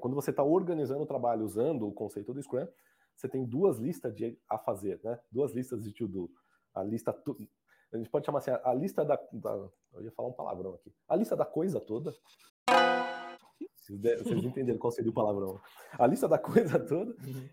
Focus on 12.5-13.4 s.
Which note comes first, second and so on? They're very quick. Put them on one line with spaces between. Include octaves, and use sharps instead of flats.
B3 F3 G#4 B4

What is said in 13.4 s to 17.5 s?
Vocês, vocês entenderam qual seria o palavrão. A lista da coisa toda uhum.